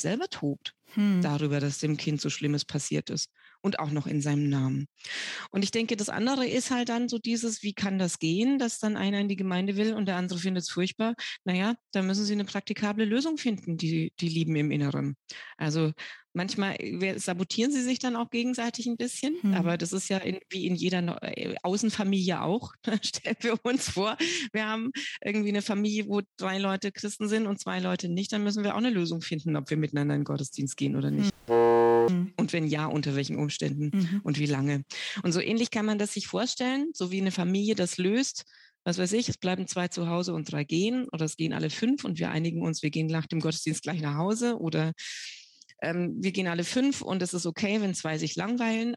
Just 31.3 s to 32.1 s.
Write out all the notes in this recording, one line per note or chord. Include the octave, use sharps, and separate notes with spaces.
A#2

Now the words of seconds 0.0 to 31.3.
selber tobt hm. darüber, dass dem Kind so Schlimmes passiert ist und auch noch in seinem Namen. Und ich denke, das andere ist halt dann so dieses, wie kann das gehen, dass dann einer in die Gemeinde will und der andere findet es furchtbar. Naja, da müssen sie eine praktikable Lösung finden, die, die lieben im Inneren. Also Manchmal sabotieren sie sich dann auch gegenseitig ein bisschen, hm. aber das ist ja in, wie in jeder äh, Außenfamilie auch. Stellen wir uns vor, wir haben irgendwie eine Familie, wo drei Leute Christen sind und zwei Leute nicht, dann müssen wir auch eine Lösung finden, ob wir miteinander in den Gottesdienst gehen oder nicht.